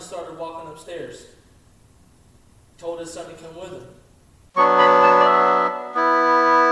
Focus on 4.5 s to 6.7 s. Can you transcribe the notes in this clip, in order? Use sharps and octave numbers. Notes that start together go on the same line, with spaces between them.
F#3 B3 D4 C#6
B5
A5
D5
E5
B3 E4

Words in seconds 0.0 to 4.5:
started walking upstairs. Told his son to come with him.